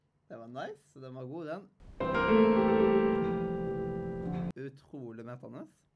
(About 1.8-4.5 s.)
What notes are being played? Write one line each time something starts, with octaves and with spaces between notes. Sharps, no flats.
G2 E3 C4 C5
A#3 A#4
A3 A4
G2 E3 G4
A4
G3 G4
F2 C3 E3
F2 C3 E3
F2 D3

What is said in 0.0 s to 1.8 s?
Det var nice. Den var god, den.